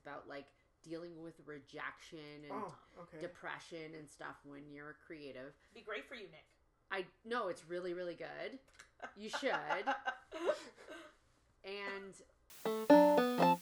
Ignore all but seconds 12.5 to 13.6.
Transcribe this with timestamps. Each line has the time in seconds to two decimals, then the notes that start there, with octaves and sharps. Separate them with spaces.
12.65 A3
12.90 F#3 D4
13.17 B3
13.38 F3 C4 A5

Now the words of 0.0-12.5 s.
about like dealing with rejection and Oh, okay. depression and stuff when you're a creative. Be great for you, Nick. I know it's really really good. You should. and